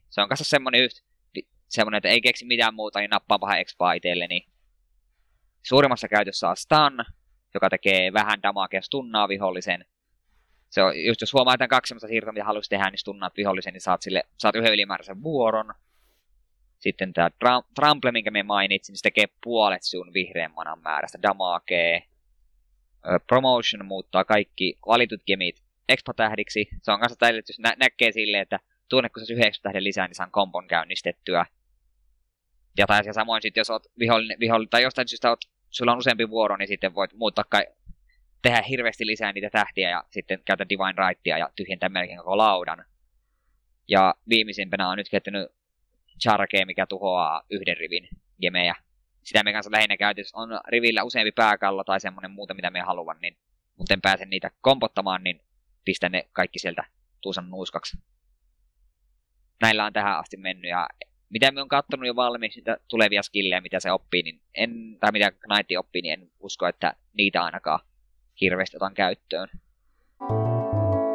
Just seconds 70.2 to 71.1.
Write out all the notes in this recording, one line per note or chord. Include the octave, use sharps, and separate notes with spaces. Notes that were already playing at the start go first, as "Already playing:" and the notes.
Already playing: B3 C#4 G4
A2 A3
A#2 A4
A4
G#2 E4
G2
C#4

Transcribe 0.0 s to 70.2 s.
Se on kanssa semmonen yht, semmonen, että ei keksi mitään muuta, niin nappaa vähän expaa itselleni. Suurimmassa käytössä on Stun, joka tekee vähän damagea stunnaa vihollisen. Se on, just jos huomaa, että kaksi semmoista siirtoa, mitä haluaisi tehdä, niin stunnaat vihollisen, niin saat, sille, saat yhden ylimääräisen vuoron. Sitten tämä tra- Trample, minkä me mainitsin, niin se tekee puolet sun vihreän manan määrästä damagea. Promotion muuttaa kaikki valitut gemit expo-tähdiksi. Se on kanssa jos nä- näkee silleen, että tunne kun se yhdeksän tähden lisää, niin saan kompon käynnistettyä. Ja tai samoin sitten, jos oot vihollinen, vihollinen, tai jostain syystä oot, sulla on useampi vuoro, niin sitten voit muuttaa kai, tehdä hirveästi lisää niitä tähtiä ja sitten käytä Divine Rightia ja tyhjentää melkein koko laudan. Ja viimeisimpänä on nyt käyttänyt Charge, mikä tuhoaa yhden rivin gemejä. Sitä me kanssa lähinnä käytössä on rivillä useampi pääkallo tai semmonen muuta, mitä me haluan, niin mutta en pääse niitä kompottamaan, niin pistän ne kaikki sieltä tuusan nuuskaksi. Näillä on tähän asti mennyt ja mitä me on katsonut jo valmiiksi niitä tulevia skillejä, mitä se oppii, niin en, tai mitä Knight oppii, niin en usko, että niitä ainakaan hirveästi otan käyttöön.